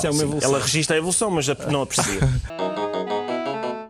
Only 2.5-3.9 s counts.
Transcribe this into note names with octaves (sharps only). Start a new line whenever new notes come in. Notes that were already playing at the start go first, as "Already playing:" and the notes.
Already playing: E3
F#2 D#4
G#2
G#4
F#2
B3
G#2
B2 E4
C#3
A3
B2